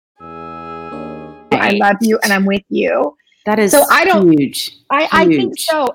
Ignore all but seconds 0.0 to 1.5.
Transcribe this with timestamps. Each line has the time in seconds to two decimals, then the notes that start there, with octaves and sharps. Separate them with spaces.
0.20 E2 G#4 E6
0.92 D#2 A#3 D4 C#5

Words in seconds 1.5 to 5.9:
you, I love you, and I'm with you. That is so I don't huge. I, huge. I think so.